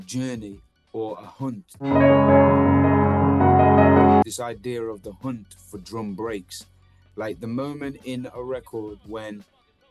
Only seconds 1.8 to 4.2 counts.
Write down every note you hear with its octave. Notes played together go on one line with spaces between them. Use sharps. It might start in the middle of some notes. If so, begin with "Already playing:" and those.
Already playing: C#3
F#1 D#5
C#5
G#3
F#2 C#5
C#3
F#1
G#3 D#5
F#2
C#3
F#1 F#4 F#5
G#3 D#5
F#2 D#5
G#3 F#4 F#5